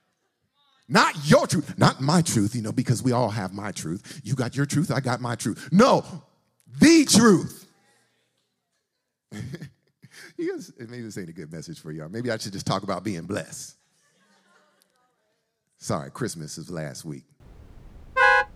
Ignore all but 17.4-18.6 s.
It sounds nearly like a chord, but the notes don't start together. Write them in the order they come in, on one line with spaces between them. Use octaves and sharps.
C5 B4 G#5